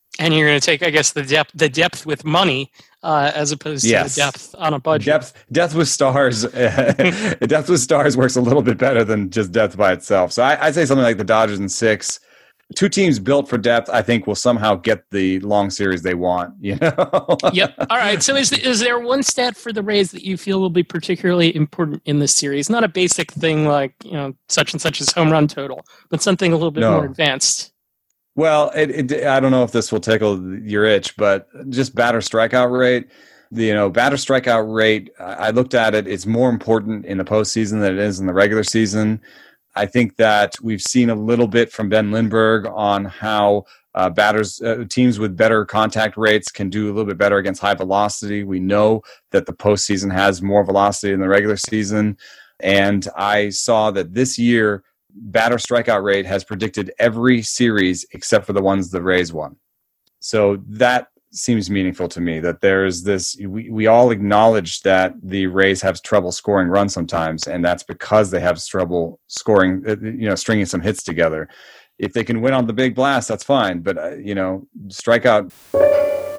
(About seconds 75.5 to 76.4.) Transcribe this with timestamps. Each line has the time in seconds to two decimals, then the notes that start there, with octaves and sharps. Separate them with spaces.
75.74 C#5
75.80 D5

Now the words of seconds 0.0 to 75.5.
And you're going to take, I guess, the depth the depth with money uh, as opposed yes. to the depth on a budget. Depth depth with stars, depth with stars works a little bit better than just depth by itself. So I, I'd say something like the Dodgers in six two teams built for depth, I think, will somehow get the long series they want. You know. yep. All right. So, is is there one stat for the Rays that you feel will be particularly important in this series? Not a basic thing like you know such and such as home run total, but something a little bit no. more advanced. Well, it, it, I don't know if this will tickle your itch, but just batter strikeout rate. The, you know, batter strikeout rate. I looked at it. It's more important in the postseason than it is in the regular season I think that we've seen a little bit from Ben Lindbergh on how uh, batters uh, teams with better contact rates can do a little bit better against high velocity. We know that the postseason has more velocity than the regular season, and I saw that this year batter strikeout rate has predicted every series except for the ones the Rays won. So that seems meaningful to me that there's this we, we all acknowledge that the rays have trouble scoring runs sometimes and that's because they have trouble scoring uh, you know stringing some hits together. If they can win on the big blast that's fine but uh, you know strikeout